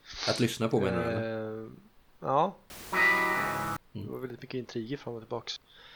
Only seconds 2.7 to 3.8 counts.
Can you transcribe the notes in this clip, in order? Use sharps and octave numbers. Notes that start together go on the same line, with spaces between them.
F#3 E4 G4 B4 D#5
G#2 C#3 E3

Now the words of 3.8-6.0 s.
det Mm. var väldigt mycket intriger fram och tillbaks.